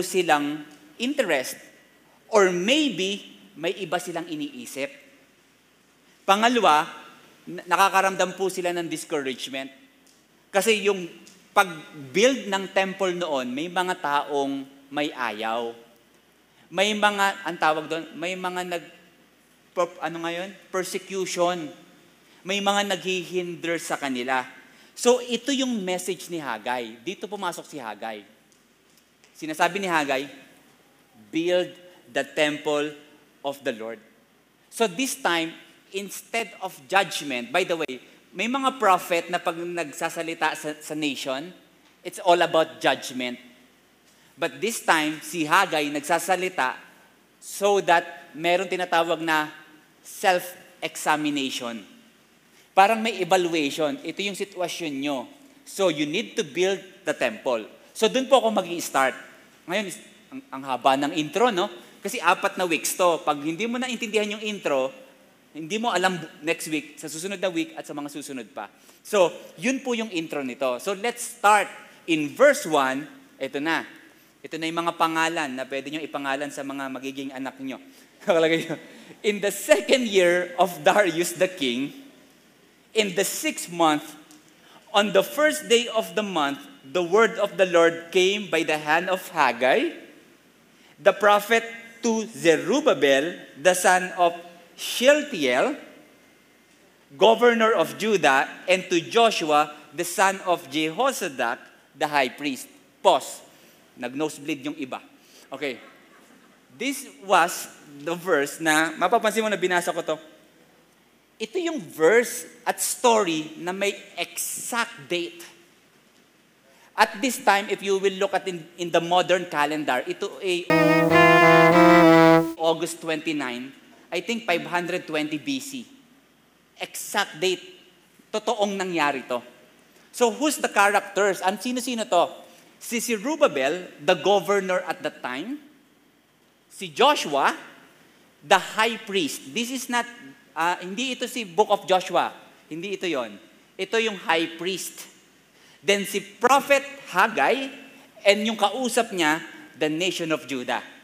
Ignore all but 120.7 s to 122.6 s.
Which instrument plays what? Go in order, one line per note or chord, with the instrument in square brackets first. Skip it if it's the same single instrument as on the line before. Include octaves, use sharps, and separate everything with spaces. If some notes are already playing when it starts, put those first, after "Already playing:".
Already playing: [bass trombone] E3 [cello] D#4
[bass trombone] E3 [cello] F4
[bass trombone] E3
[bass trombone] F3 [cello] E4
[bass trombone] E3